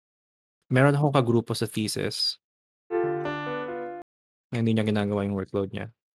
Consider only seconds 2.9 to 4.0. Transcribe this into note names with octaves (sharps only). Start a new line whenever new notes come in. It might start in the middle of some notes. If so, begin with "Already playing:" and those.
Already playing: F4 G4 A4
D3
D4
B3
F4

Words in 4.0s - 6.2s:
na hindi niya ginagawa yung workload niya